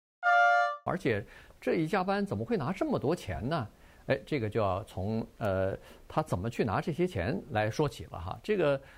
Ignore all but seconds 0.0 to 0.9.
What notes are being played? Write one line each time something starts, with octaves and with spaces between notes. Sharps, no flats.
D5 F5